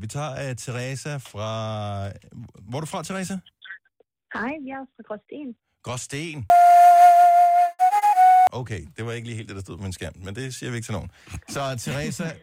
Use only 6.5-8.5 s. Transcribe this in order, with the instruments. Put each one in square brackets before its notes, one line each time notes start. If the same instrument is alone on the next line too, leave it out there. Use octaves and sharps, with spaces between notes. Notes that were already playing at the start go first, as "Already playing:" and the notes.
Already playing: [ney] F5
F#5
G#5
G#5
F#5